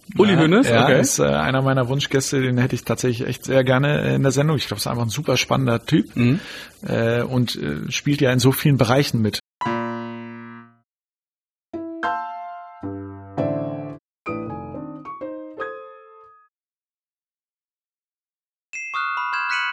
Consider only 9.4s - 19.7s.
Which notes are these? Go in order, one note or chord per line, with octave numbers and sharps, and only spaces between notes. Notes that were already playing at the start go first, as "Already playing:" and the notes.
A#2 B5
E4
F5 A5 C6 E6 G6
G2
A1 D3 C5 D5 E5
A1 D4 E4 B4 D#6 D7
F1 D#3 G#5
D#3 C4 D4
C#6
D#4 C5
A4 C5 D#6 G#6
C7 D#7 E7
C#6 D#6 F6 F#6
B5
C6 F6 G6 G#6 E7
F6 F#6 B6 C#7 D#7 F#7